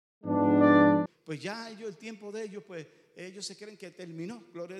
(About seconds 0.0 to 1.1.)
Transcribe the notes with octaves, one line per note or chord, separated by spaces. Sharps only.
G#2 F3 G#3 B3 D4
D5